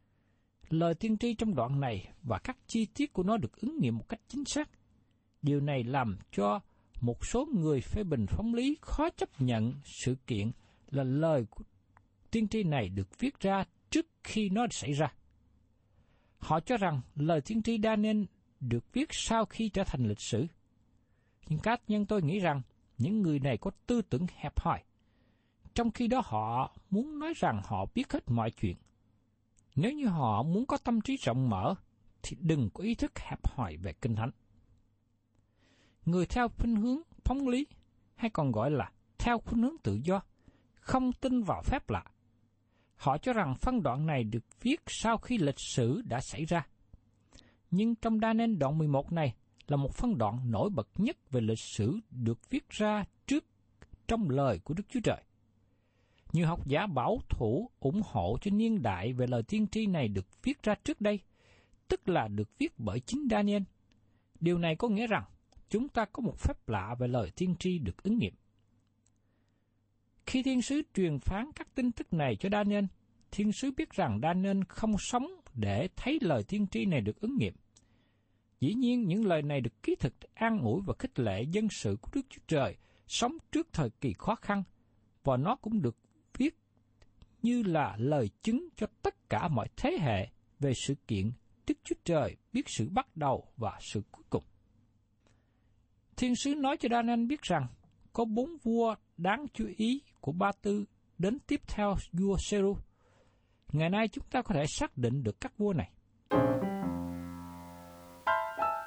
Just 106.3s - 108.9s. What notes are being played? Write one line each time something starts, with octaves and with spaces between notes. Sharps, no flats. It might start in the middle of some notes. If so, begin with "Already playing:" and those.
A#1 C3 C#4 D4 G#4 C5
G3
F2
E5 A5 B5 C6 F6 G6
E5 G#5 A5 E6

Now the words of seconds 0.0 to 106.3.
Lời tiên tri trong đoạn này và các chi tiết của nó được ứng nghiệm một cách chính xác. Điều này làm cho một số người phê bình phóng lý khó chấp nhận sự kiện là lời của tiên tri này được viết ra trước khi nó xảy ra. Họ cho rằng lời tiên tri Daniel được viết sau khi trở thành lịch sử. Nhưng cá nhân tôi nghĩ rằng những người này có tư tưởng hẹp hòi. Trong khi đó họ muốn nói rằng họ biết hết mọi chuyện. Nếu như họ muốn có tâm trí rộng mở, thì đừng có ý thức hẹp hòi về kinh thánh. Người theo khuynh hướng phóng lý, hay còn gọi là theo khuynh hướng tự do, không tin vào phép lạ. Họ cho rằng phân đoạn này được viết sau khi lịch sử đã xảy ra. Nhưng trong đa nên đoạn 11 này là một phân đoạn nổi bật nhất về lịch sử được viết ra trước trong lời của Đức Chúa Trời. Nhiều học giả bảo thủ ủng hộ cho niên đại về lời tiên tri này được viết ra trước đây, tức là được viết bởi chính Daniel. Điều này có nghĩa rằng chúng ta có một phép lạ về lời tiên tri được ứng nghiệm. Khi thiên sứ truyền phán các tin tức này cho Daniel, thiên sứ biết rằng Daniel không sống để thấy lời tiên tri này được ứng nghiệm. Dĩ nhiên những lời này được ký thực an ủi và khích lệ dân sự của Đức Chúa Trời sống trước thời kỳ khó khăn, và nó cũng được viết như là lời chứng cho tất cả mọi thế hệ về sự kiện Đức Chúa Trời biết sự bắt đầu và sự cuối cùng. Thiên sứ nói cho Daniel biết rằng có bốn vua đáng chú ý của Ba Tư đến tiếp theo vua Seru. Ngày nay chúng ta có thể xác định được các vua này.